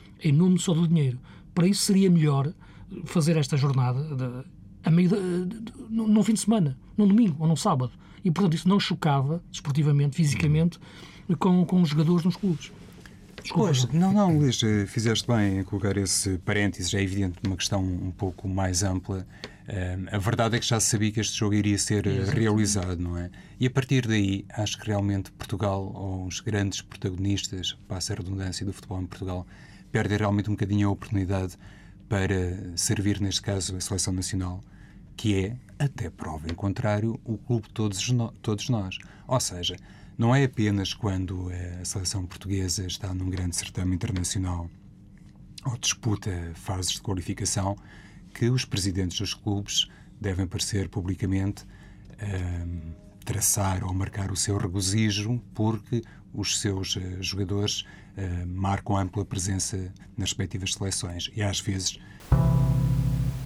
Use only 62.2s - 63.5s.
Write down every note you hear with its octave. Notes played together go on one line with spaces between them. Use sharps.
A#1 C3 E3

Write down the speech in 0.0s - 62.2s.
em nome só do dinheiro. Para isso seria melhor fazer esta jornada de, a meio de, de, num fim de semana, num domingo ou num sábado. E, portanto, isso não chocava, desportivamente, fisicamente, com, com os jogadores nos clubes. Desculpa, pois, não, não, Luís, eh, fizeste bem em colocar esse parênteses, é evidente uma questão um pouco mais ampla. Eh, a verdade é que já se sabia que este jogo iria ser eh, realizado, não é? E a partir daí, acho que realmente Portugal, ou os grandes protagonistas, passa a redundância do futebol em Portugal, perdem realmente um bocadinho a oportunidade para servir, neste caso, a seleção nacional, que é, até prova em contrário, o clube de todos, todos nós. Ou seja, não é apenas quando a seleção portuguesa está num grande certame internacional ou disputa fases de qualificação que os presidentes dos clubes devem aparecer publicamente um, traçar ou marcar o seu regozijo porque os seus uh, jogadores uh, marcam ampla presença nas respectivas seleções e às vezes